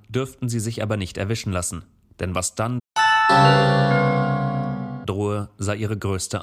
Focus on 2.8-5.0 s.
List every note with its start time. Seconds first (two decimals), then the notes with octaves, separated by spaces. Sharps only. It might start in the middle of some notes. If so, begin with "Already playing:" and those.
2.96 F#5 A5 E6 A6
3.29 C2 C#3 G4
3.45 B4
3.91 B3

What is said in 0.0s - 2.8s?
dürften sie sich aber nicht erwischen lassen, denn was dann